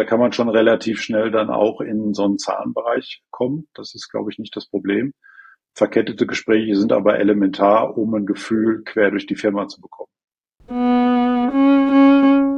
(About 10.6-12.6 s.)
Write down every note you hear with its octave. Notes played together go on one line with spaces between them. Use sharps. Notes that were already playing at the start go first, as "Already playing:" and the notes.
B3
C#4
C#4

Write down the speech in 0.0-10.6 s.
da kann man schon relativ schnell dann auch in so einen Zahlenbereich kommen. Das ist, glaube ich, nicht das Problem. Verkettete Gespräche sind aber elementar, um ein Gefühl quer durch die Firma zu bekommen.